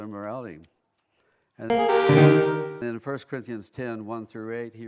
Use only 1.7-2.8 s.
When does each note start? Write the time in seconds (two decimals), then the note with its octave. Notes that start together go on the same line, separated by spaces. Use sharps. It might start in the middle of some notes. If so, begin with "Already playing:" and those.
Already playing: A#3
1.78 G#4
1.88 G4 A#4
2.09 D3
2.17 D#3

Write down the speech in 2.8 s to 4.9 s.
then in 1 Corinthians 10 1 through 8, he